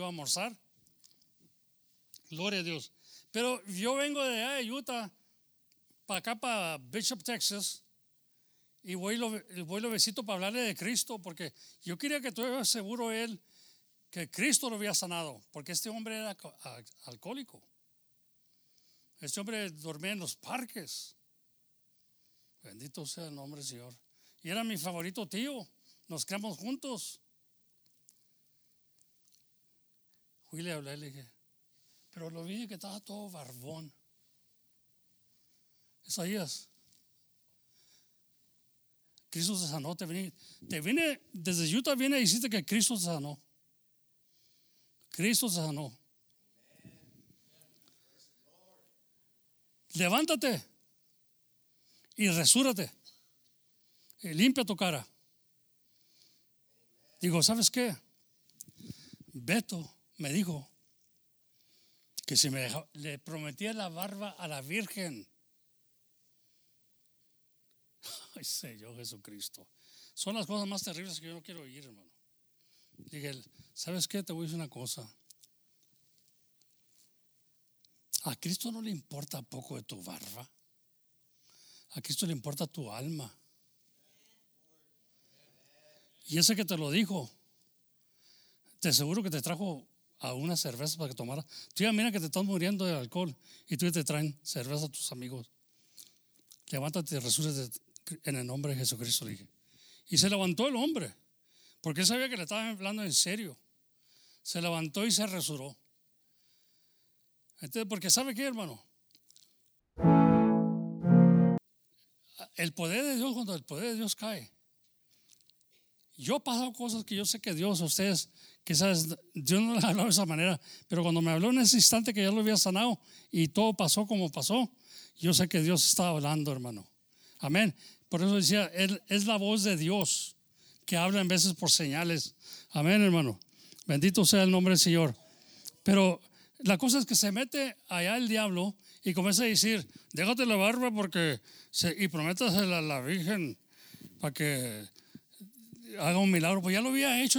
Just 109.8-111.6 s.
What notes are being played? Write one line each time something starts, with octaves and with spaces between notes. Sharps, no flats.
E3 A3 C#4
C#3 F3 A#3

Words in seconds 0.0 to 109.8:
a almorzar. Gloria a Dios. Pero yo vengo de allá de Utah para acá, para Bishop, Texas, y voy lo, voy lo besito para hablarle de Cristo, porque yo quería que estuviera seguro él que Cristo lo había sanado, porque este hombre era alcohólico. Este hombre dormía en los parques. Bendito sea el nombre del Señor. Y era mi favorito tío. Nos criamos juntos. Fui le hablé, le dije, pero lo vi que estaba todo barbón. Isaías, Cristo te sanó, te viene, te viene, desde Utah viene y dijiste que Cristo te sanó. Cristo te sanó. Levántate y resúrate y limpia tu cara. Digo, ¿sabes qué? Beto me dijo que si me dejaba- le prometía la barba a la Virgen. Ay, Señor Jesucristo. Son las cosas más terribles que yo no quiero oír, hermano. Dije, ¿sabes qué? Te voy a decir una cosa. A Cristo no le importa poco de tu barba. A Cristo le importa tu alma. Y ese que te lo dijo, te aseguro que te trajo a una cerveza para que tomara. Tú ya mira que te estás muriendo de alcohol y tú te traen cerveza a tus amigos. Levántate y resúrate en el nombre de Jesucristo. Y se levantó el hombre, porque él sabía que le estaban hablando en serio. Se levantó y se resuró. Entonces, porque sabe qué, hermano,